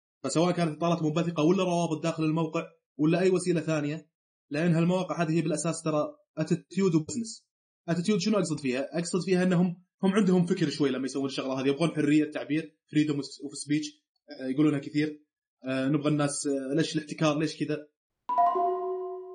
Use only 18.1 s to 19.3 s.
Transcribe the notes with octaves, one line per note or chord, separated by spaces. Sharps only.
B5
F5
C6
F#4